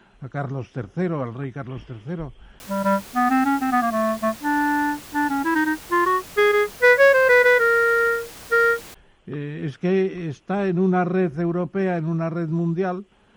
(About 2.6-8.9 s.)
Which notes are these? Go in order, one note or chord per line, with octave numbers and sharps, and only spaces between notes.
G3
G3
B3
C4
C#4
C4
B3
A#3
A3
A3
D4
D4
C#4
E4
D#4
D#4
F4
F#4
G#4
G#4
B4
C#5
C5
B4
B4
A#4
A#4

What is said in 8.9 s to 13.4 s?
eh, es que está en una red europea, en una red mundial